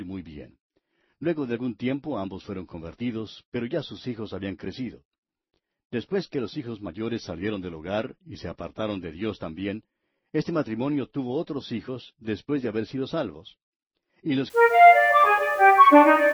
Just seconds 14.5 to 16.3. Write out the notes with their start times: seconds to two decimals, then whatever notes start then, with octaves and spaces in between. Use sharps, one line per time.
14.54 A#4
14.71 F5
14.92 D5
15.12 D6
15.25 G#4
15.38 D5
15.57 G4
15.77 C#6
15.91 D4
16.04 D#4
16.18 D5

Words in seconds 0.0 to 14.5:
muy bien. Luego de algún tiempo ambos fueron convertidos, pero ya sus hijos habían crecido. Después que los hijos mayores salieron del hogar y se apartaron de Dios también, este matrimonio tuvo otros hijos después de haber sido salvos. Y los